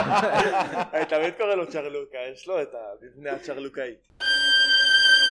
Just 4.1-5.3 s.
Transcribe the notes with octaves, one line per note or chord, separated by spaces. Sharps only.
G6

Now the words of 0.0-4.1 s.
אני תמיד קורא לו צ'רלוקה, יש לו את המבנה הצ'רלוקאי.